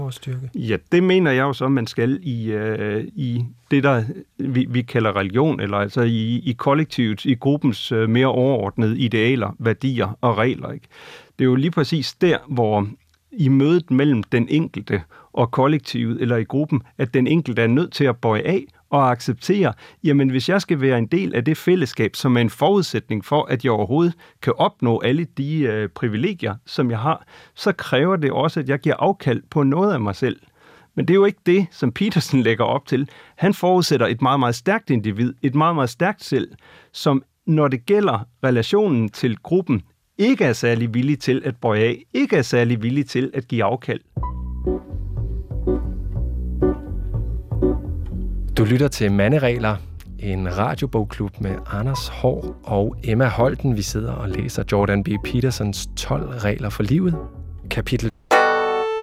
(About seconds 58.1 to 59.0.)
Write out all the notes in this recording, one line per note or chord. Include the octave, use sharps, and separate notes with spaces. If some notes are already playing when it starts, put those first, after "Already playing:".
B2 G3 B3 F#4 A4